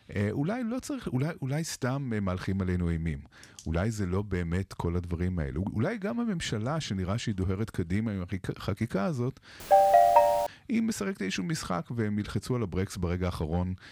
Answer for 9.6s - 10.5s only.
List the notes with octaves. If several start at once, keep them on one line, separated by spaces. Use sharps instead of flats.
D5 G5
D5 F5
D5 A#5